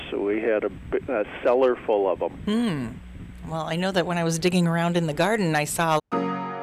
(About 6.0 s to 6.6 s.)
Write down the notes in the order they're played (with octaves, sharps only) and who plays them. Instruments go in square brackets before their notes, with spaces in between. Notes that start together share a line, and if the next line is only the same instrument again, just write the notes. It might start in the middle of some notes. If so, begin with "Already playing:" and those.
[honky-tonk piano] C#3 F#3 A#3 D#6